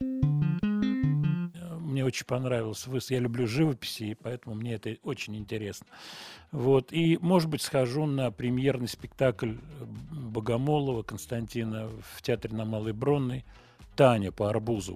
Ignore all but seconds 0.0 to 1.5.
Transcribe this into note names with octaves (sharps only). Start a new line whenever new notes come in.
C4
D3
F3
G#3
C4
D3
F3